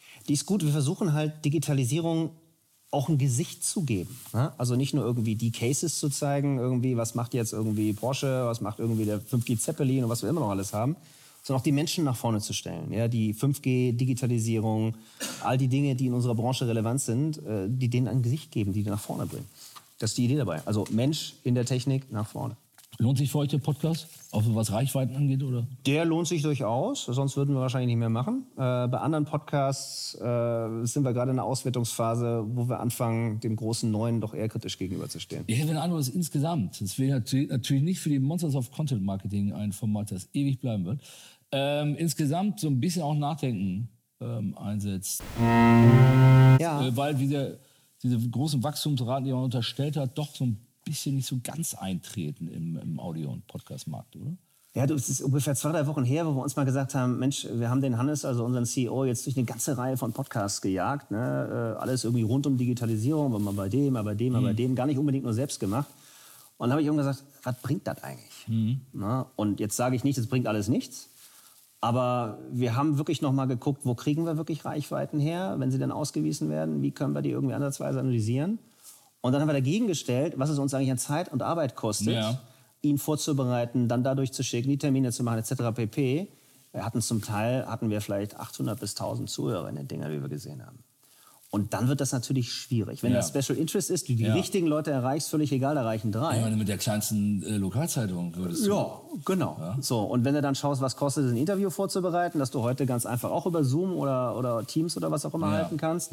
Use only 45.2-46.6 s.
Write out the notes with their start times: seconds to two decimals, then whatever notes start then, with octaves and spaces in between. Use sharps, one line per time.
45.38 A#2
45.87 C3